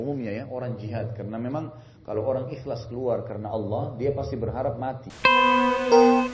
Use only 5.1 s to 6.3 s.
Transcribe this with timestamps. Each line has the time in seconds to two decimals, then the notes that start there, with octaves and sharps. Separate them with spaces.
5.25 B3 C5 B5
5.92 A#4 G5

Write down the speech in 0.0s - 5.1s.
Umumnya ya orang jihad. Karena memang kalau orang ikhlas keluar karena Allah. Dia pasti berharap mati.